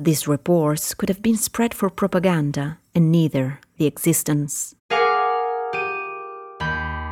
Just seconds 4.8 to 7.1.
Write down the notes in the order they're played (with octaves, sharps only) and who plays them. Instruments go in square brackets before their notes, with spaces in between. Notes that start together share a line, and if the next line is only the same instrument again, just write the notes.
[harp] G#4 A#4 F5 F#5 G#5 D6
G4 D#7
D#2 B5 G6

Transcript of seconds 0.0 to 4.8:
these reports could have been spread for propaganda, and neither the existence